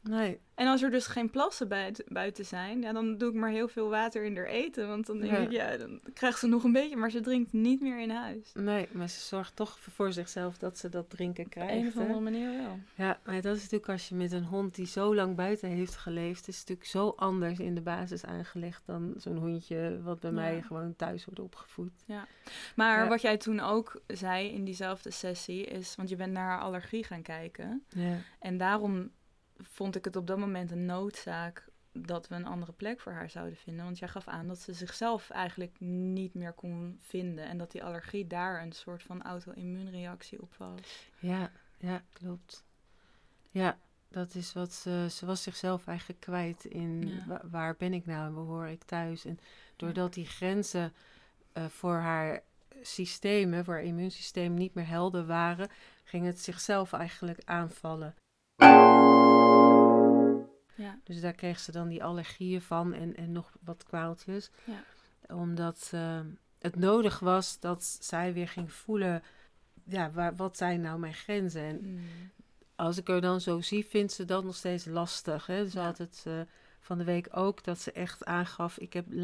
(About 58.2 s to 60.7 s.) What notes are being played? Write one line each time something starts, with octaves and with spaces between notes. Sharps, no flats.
A#2 C#4 G#4 F#5 G5 A5 C6